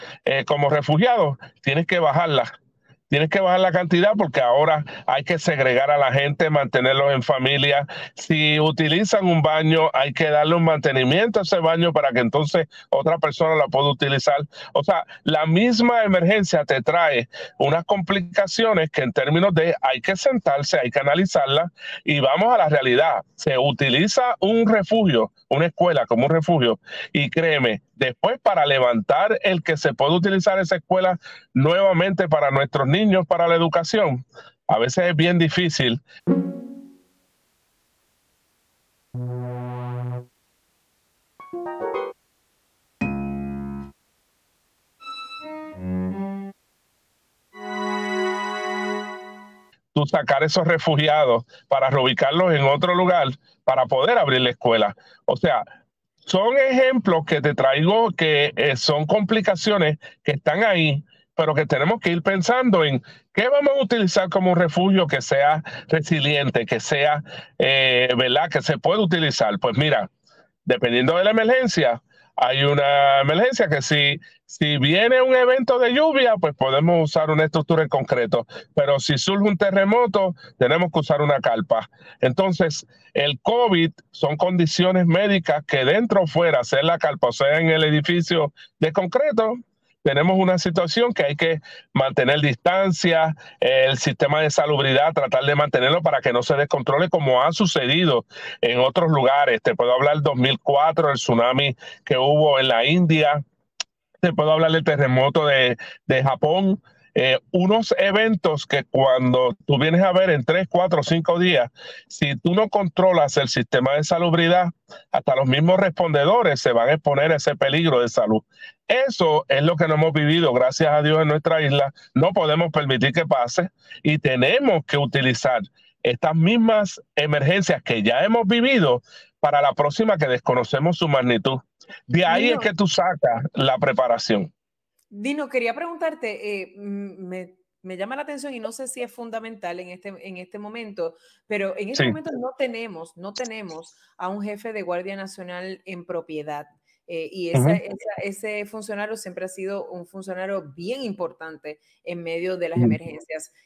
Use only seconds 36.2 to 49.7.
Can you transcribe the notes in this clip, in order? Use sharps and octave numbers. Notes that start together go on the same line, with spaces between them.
F3 F#3 A#3 C4 C#4
B2
C#6
F4
D#5 G5 A#5
G4 A4 A#4 C#5 F#5
G4 A#4 B4 C6 C#6 D#6
C#2 D#7
E6
D#4
F#2
G3
G#3 F#4 B5 B6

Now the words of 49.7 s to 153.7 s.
tú sacar esos refugiados para reubicarlos en otro lugar para poder abrir la escuela. O sea, son ejemplos que te traigo que eh, son complicaciones que están ahí, pero que tenemos que ir pensando en qué vamos a utilizar como un refugio que sea resiliente, que sea, eh, ¿verdad? Que se pueda utilizar. Pues mira, dependiendo de la emergencia, hay una emergencia que si, si viene un evento de lluvia, pues podemos usar una estructura en concreto. Pero si surge un terremoto, tenemos que usar una carpa. Entonces, el COVID son condiciones médicas que dentro o fuera, sea la carpa o sea en el edificio de concreto, tenemos una situación que hay que mantener distancia, el sistema de salubridad, tratar de mantenerlo para que no se descontrole como ha sucedido en otros lugares. Te puedo hablar del 2004, el tsunami que hubo en la India, te puedo hablar del terremoto de, de Japón, eh, unos eventos que cuando tú vienes a ver en tres, cuatro, cinco días, si tú no controlas el sistema de salubridad, hasta los mismos respondedores se van a exponer a ese peligro de salud. Eso es lo que no hemos vivido, gracias a Dios, en nuestra isla. No podemos permitir que pase y tenemos que utilizar estas mismas emergencias que ya hemos vivido para la próxima que desconocemos su magnitud. De ahí es que tú sacas la preparación. Dino, quería preguntarte, eh, me, llama la atención y no sé si es fundamental en este, en este momento, pero en este momento no tenemos, no tenemos a un jefe de Guardia Nacional en propiedad. Eh, y ese funcionario siempre ha sido un funcionario bien importante en medio de las emergencias.